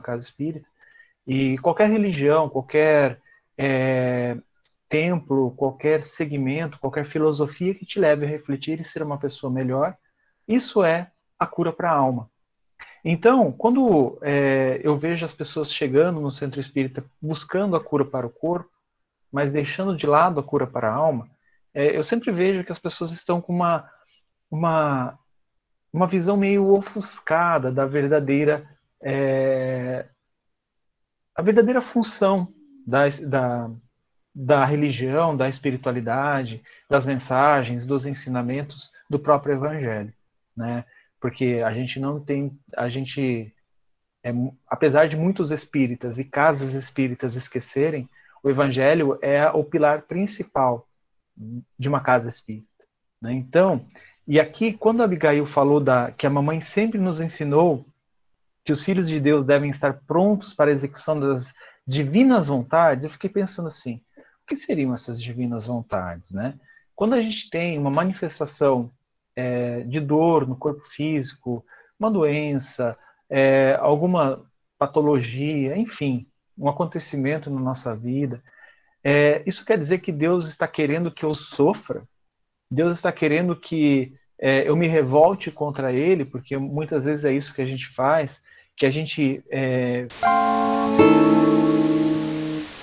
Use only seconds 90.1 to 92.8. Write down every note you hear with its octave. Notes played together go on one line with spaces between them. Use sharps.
A3 C#4 F5 G5 C6
D#3 D#4 E4 A4